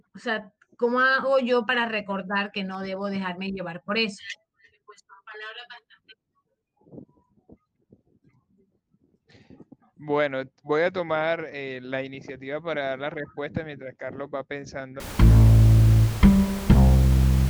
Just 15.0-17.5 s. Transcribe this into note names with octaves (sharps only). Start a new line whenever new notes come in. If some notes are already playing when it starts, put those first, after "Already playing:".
A1
G3
C2